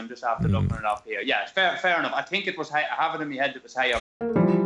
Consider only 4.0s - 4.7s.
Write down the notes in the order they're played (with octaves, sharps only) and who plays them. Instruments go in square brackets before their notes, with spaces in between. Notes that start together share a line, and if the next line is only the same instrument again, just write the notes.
[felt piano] A#3
A3
[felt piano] E3 G3 [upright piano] F3